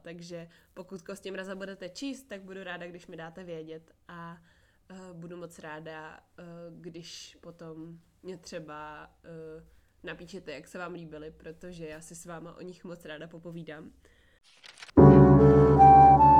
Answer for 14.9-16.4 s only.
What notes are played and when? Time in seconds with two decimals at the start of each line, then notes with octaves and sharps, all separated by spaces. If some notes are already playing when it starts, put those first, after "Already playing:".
14.97 D2 C#3 G3 F#4
15.37 A4
15.78 G5
16.18 A5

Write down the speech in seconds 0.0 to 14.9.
Takže pokud Kosti mraza budete číst, tak budu ráda, když mi dáte vědět a e, budu moc ráda, e, když potom mě třeba napíšete, jak se vám líbily, protože já si s váma o nich moc ráda popovídám.